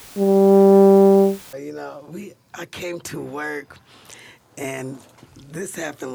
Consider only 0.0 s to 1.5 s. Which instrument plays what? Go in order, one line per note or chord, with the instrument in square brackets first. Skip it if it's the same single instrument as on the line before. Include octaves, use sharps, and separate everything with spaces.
[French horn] G3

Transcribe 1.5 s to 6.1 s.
you know, we I came to work, and this happened